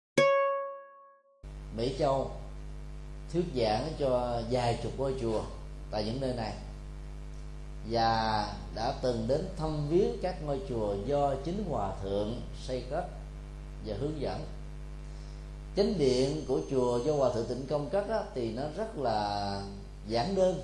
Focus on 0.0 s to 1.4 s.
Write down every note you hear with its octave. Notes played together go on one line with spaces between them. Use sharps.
C#5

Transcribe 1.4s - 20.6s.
mỹ châu thuyết giảng cho vài chục ngôi chùa tại những nơi này. Và đã từng đến thăm viếng các ngôi chùa do chính hòa thượng xây cất và hướng dẫn. Chánh điện của chùa do hòa thượng tịnh công cất thì nó rất là giản đơn,